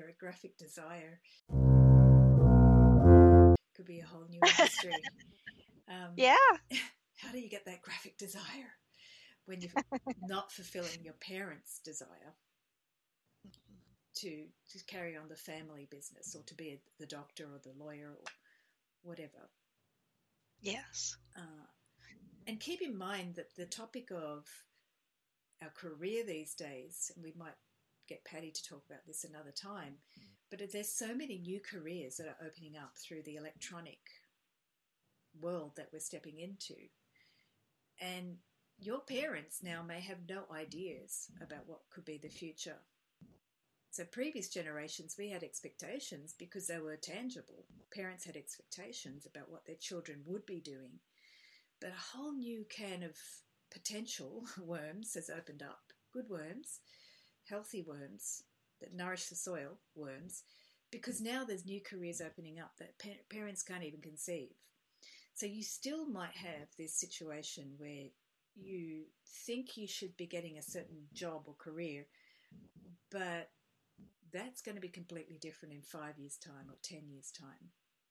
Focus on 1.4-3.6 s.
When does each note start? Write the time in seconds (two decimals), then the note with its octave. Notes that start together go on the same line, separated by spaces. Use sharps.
1.53 C2
2.38 B1
3.01 F2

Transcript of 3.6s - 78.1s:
could be a whole new industry. Um, yeah. How do you get that graphic desire when you're not fulfilling your parents' desire to to carry on the family business or to be a, the doctor or the lawyer or whatever? Yes. Uh, and keep in mind that the topic of our career these days, and we might get Patty to talk about this another time, but there's so many new careers that are opening up through the electronic world that we're stepping into. And your parents now may have no ideas about what could be the future. So, previous generations, we had expectations because they were tangible. Parents had expectations about what their children would be doing but a whole new can of potential worms has opened up. Good worms, healthy worms that nourish the soil, worms, because now there's new careers opening up that parents can't even conceive. So you still might have this situation where you think you should be getting a certain job or career, but that's going to be completely different in five years' time or ten years' time.